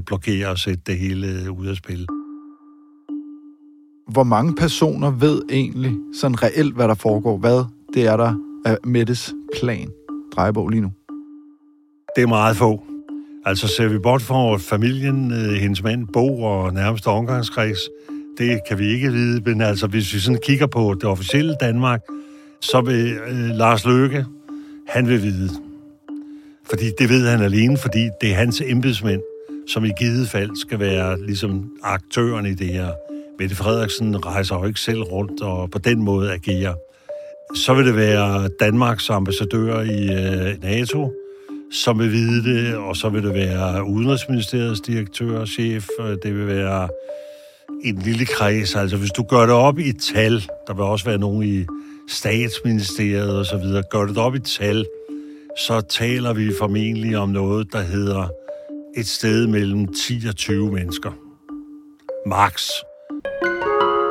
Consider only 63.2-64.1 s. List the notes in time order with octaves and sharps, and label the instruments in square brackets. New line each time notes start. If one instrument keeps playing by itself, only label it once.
[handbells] C#5
F4 F#6 C7
[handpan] G#4 C#5 [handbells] A#5
[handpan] F4 [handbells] B5 E6 F6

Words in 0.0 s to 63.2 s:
blokere og sætte det hele ud af spil. Hvor mange personer ved egentlig sådan reelt, hvad der foregår? Hvad det er der af Mettes plan, drejebog lige nu? Det er meget få. Altså ser vi bort fra familien, øh, hendes mand, Bo og nærmeste omgangskreds, det kan vi ikke vide, men altså hvis vi sådan kigger på det officielle Danmark, så vil øh, Lars Løkke, han vil vide. Fordi det ved han alene, fordi det er hans embedsmænd, som i givet fald skal være ligesom aktøren i det her. Mette Frederiksen rejser jo ikke selv rundt og på den måde agerer. Så vil det være Danmarks ambassadør i øh, NATO, som vil vide det, og så vil det være Udenrigsministeriets direktør og chef, øh, det vil være en lille kreds. Altså hvis du gør det op i tal, der vil også være nogen i statsministeriet og så videre, gør det op i tal, så taler vi formentlig om noget, der hedder et sted mellem 10 og 20 mennesker. Max.